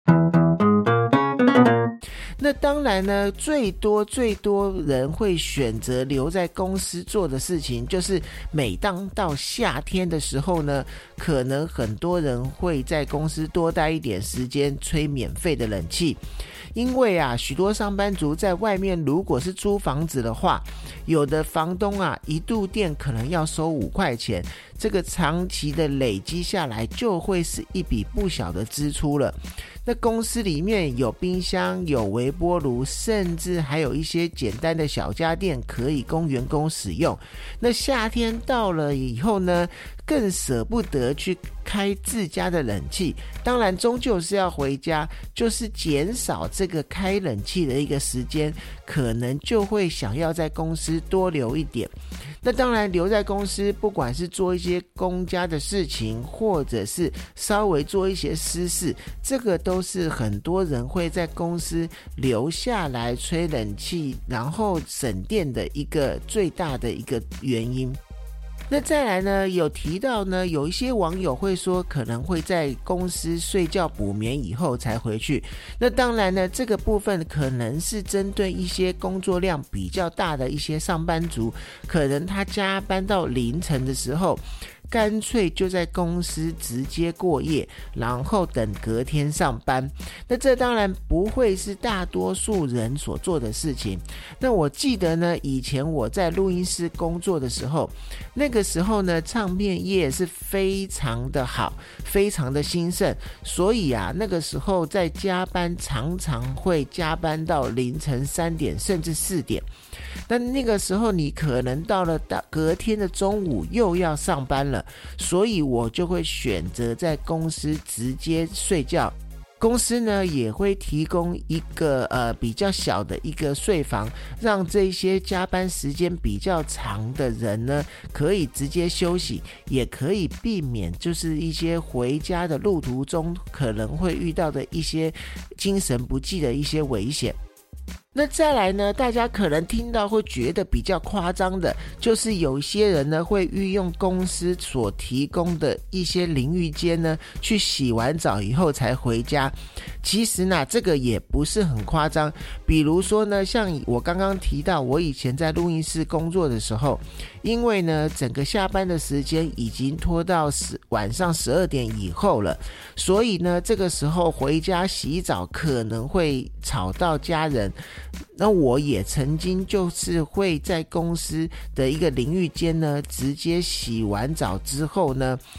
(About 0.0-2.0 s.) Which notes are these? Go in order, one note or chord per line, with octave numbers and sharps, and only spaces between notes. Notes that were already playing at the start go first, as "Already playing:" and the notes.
E2 E3
E2 E3
G#2 G#3
A#2 A#3
C#3 C#4
B3
C#4
B2 B3
A#2 A#3